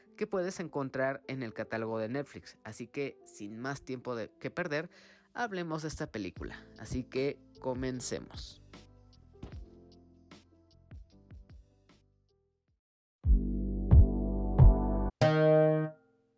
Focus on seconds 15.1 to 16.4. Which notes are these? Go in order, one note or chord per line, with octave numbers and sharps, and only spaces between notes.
D#3